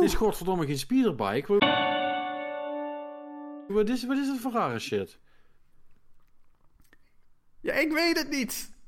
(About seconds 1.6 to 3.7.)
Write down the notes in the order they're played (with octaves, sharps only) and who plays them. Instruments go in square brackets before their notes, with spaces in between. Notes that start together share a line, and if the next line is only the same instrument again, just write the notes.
[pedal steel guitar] D4 C#5 F#5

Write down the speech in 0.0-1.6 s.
Is godverdomme geen speederbike.